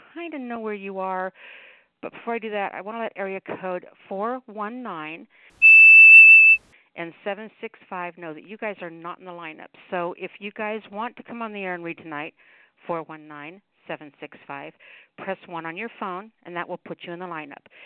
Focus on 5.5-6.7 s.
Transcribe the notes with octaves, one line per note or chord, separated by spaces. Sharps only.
E7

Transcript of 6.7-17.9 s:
and 765 know that you guys are not in the lineup. So if you guys want to come on the air and read tonight, 419 765. Press 1 on your phone, and that will put you in the lineup.